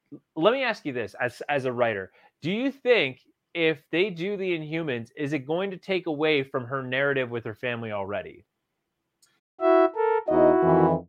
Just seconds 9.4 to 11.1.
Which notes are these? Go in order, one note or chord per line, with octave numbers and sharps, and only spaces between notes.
E4 F#4 E5
A4 A#4
E2 D#4 E4 F#4 D#5
F2 D#3 E3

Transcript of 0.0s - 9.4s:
let me ask you this as as a writer: Do you think if they do the Inhumans, is it going to take away from her narrative with her family already?